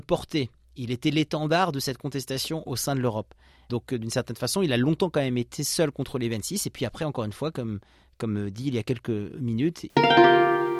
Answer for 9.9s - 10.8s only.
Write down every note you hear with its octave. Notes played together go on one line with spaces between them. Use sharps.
A#4
F5
G5
F4
G4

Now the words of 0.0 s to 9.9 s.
portait. Il était l'étendard de cette contestation au sein de l'Europe. Donc euh, d'une certaine façon, il a longtemps quand même été seul contre les 26. Et puis après, encore une fois, comme, comme dit il y a quelques minutes,